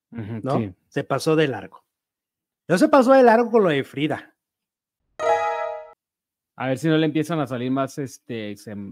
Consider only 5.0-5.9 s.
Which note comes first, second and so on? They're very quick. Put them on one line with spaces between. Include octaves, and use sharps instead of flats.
D#5 A#4 E5 G#5